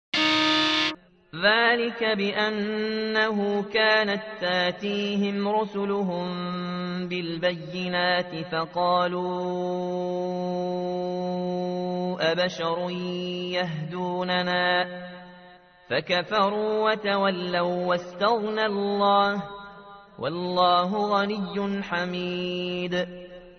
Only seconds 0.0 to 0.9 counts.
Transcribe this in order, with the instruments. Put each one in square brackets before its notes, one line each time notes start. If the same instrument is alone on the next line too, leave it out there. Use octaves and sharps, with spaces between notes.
[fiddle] D#4 [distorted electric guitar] F4 C#5